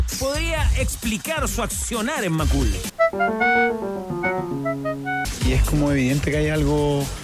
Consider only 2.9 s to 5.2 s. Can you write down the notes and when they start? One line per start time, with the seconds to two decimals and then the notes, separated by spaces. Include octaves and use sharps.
3.00 E5
3.13 G3
3.20 F5
3.28 A3
3.41 A#3 F#5
3.55 A#3
3.69 A3
3.82 G3
3.95 F#3
4.10 F3
4.23 F#3 F#5
4.38 F3
4.51 C#3
4.65 E5
4.85 D#5
5.06 F#5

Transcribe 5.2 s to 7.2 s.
Y es como evidente que hay algo